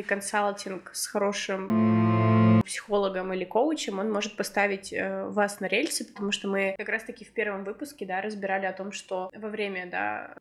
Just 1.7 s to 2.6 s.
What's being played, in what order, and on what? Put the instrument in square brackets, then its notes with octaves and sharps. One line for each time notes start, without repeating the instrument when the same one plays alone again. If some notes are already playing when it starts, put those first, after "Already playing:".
Already playing: [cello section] A2 F3 A3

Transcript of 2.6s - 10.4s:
психологом или коучем, он может поставить э, вас на рельсы, потому что мы как раз-таки в первом выпуске, да, разбирали о том, что во время, да,